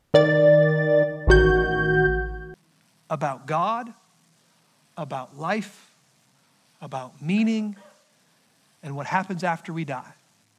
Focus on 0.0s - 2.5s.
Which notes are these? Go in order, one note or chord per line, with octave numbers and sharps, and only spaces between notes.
D#3 D5 A6
A1 D#3 F#4 G6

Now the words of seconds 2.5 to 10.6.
about God, about life, about meaning, and what happens after we die.